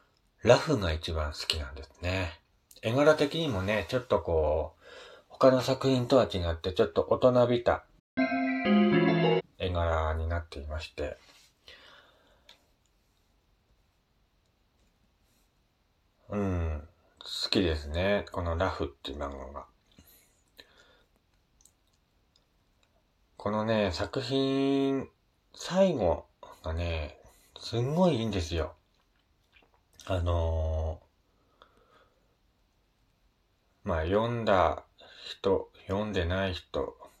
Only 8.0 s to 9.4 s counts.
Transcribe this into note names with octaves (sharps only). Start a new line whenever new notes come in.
C4 E5 F5 C#7 D#7
B6 D7
G#3 F4 F#4 C5 F#7
E3 C#4 E4 F4 A6 C7
A4 E5 F5
F#4 A#4 B4 G#5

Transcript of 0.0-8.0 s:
ラフが一番好きなんですね。絵柄的にもね、ちょっとこう、他の作品とは違って、ちょっと大人びた